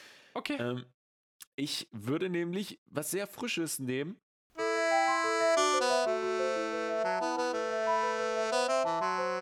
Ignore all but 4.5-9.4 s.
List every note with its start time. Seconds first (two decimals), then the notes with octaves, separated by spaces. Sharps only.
4.58 E4 A4
4.75 E5
4.91 G5
5.08 C6
5.24 A4
5.40 E5
5.57 D4 F#4
5.73 C5
5.81 B3
5.90 E5
6.06 A3 F#4
6.22 F#4
6.39 C5
6.56 E4
6.72 B4
6.88 E5
7.04 F#3 A5
7.21 B3 E4
7.37 B3 B4
7.53 A3 B4
7.70 E5
7.87 B5
8.03 B4
8.19 B4
8.36 E5
8.52 B3 C5
8.68 C4 E5
8.85 E3 A5
9.01 F#3 C6
9.18 C5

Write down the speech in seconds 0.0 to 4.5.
Okay. Ähm, ich würde nämlich was sehr Frisches nehmen.